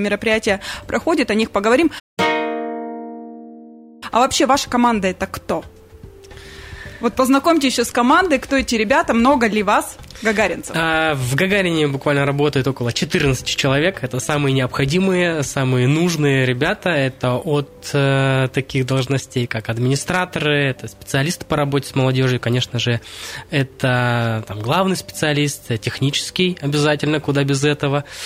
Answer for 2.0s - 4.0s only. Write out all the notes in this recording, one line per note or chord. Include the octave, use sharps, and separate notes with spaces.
A#3 D#4 F#4 G#4 D#5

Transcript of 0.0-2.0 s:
мероприятия проходят, о них поговорим.